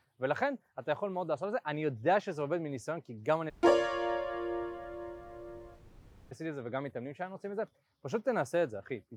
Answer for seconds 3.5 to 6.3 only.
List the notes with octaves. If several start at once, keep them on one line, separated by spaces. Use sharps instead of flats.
F4 A#4 C#5 D5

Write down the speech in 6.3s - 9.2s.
עשיתי את זה וגם מתאמנים שלנו עושים את זה, פשוט תנסה את זה אחי,